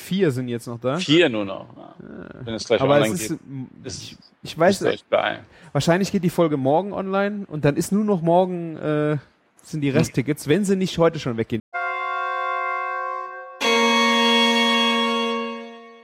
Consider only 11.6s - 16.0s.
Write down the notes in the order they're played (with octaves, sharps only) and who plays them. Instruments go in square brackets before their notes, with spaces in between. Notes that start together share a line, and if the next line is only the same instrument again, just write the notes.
[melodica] F#4 C5 [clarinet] F5
[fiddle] A#3 C#5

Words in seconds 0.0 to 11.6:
Vier sind jetzt noch da. Vier nur noch. Ja. Wenn es gleich Aber online es ist, geht. ich, Ist, ich weiß, beeilen. Wahrscheinlich geht die Folge morgen online und dann ist nur noch morgen äh, sind die Resttickets, wenn sie nicht heute schon weggehen.